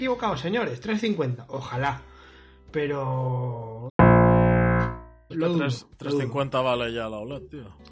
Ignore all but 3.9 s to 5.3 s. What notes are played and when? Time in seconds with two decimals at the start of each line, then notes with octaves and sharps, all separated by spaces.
3.99 A#1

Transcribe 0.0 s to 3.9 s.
equivocado, señores, 350, ojalá. Pero...